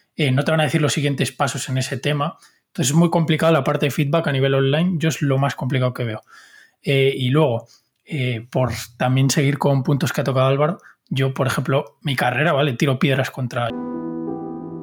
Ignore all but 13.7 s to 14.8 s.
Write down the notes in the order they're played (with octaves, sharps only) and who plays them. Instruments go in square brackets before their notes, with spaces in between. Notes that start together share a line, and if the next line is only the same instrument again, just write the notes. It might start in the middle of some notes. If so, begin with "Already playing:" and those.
Already playing: [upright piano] E3 B3 G4
E3
B3 G4
E3